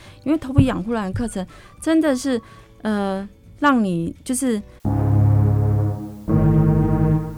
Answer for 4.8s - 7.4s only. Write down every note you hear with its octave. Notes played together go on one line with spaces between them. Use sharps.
C#2 G#2
G1 A2 D#3